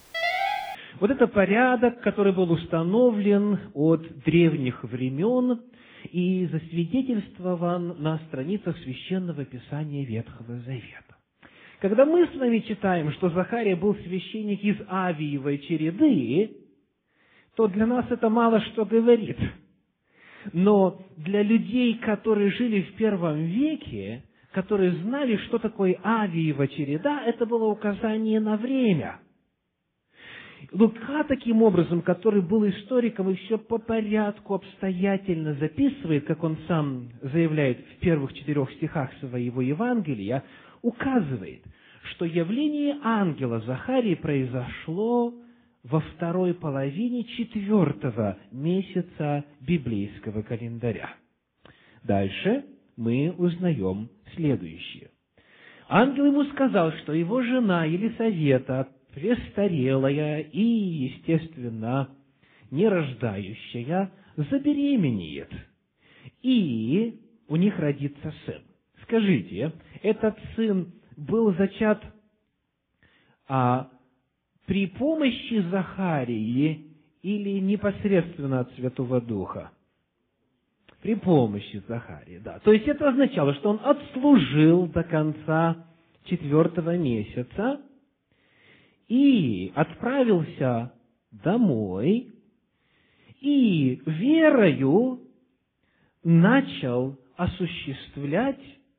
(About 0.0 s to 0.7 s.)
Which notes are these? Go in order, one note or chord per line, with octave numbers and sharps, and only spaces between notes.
E5
F5
F#5
G5
G#5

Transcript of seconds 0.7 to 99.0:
Вот это порядок, который был установлен от древних времен и засвидетельствован на страницах Священного Писания Ветхого Завета. Когда мы с вами читаем, что Захария был священник из Авиевой череды, то для нас это мало что говорит. Но для людей, которые жили в первом веке, которые знали, что такое Авиева череда, это было указание на время– Лука таким образом, который был историком и все по порядку обстоятельно записывает, как он сам заявляет в первых четырех стихах своего Евангелия, указывает, что явление ангела Захарии произошло во второй половине четвертого месяца библейского календаря. Дальше мы узнаем следующее. Ангел ему сказал, что его жена Елисавета престарелая и, естественно, нерождающая забеременеет, и у них родится сын. Скажите, этот сын был зачат а, при помощи Захарии или непосредственно от Святого Духа? При помощи Захарии, да. То есть это означало, что он отслужил до конца четвертого месяца, и отправился домой, и верою начал осуществлять